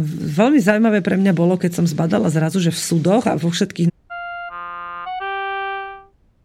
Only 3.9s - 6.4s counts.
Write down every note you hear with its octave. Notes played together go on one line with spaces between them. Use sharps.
F5
F3
F#5
G4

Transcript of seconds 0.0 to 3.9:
veľmi zaujímavé pre mňa bolo, keď som zbadala zrazu, že v súdoch a vo všetkých